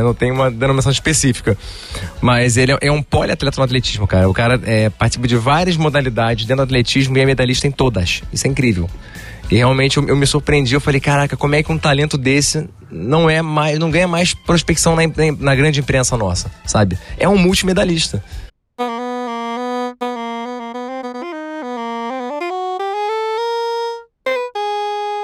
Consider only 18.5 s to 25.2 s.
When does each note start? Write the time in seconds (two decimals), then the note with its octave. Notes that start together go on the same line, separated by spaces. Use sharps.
18.79 B3
18.89 A#3
18.99 B3
19.28 A#3
19.57 B3
20.01 B3
20.16 A#3
20.46 B3
20.60 A#3
20.74 B3
20.89 C4
21.03 B3
21.14 B3
21.23 F4
21.33 D#4
21.63 B3
21.77 A#3
22.11 C4
22.20 B3
22.31 D4
22.41 F4
22.50 F#4
22.79 G4
22.94 G#4
23.09 A4
23.38 A#4
24.26 C5
24.36 B4
24.56 G#4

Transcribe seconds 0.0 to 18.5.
Não tem uma denominação específica. Mas ele é, é um poliatleta no atletismo, cara. O cara é, participa de várias modalidades dentro do atletismo e é medalhista em todas. Isso é incrível. E realmente eu, eu, me surpreendi, eu falei, caraca, como é que um talento desse não é mais, não ganha mais prospecção na, na grande imprensa nossa, sabe? É um multimedalista.